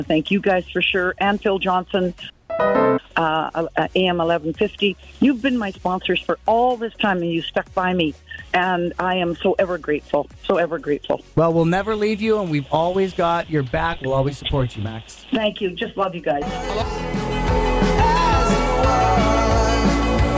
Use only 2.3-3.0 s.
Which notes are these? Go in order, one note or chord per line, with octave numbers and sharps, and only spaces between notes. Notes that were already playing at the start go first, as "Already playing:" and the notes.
E5
G3 B4 D#5
C3 A4 C5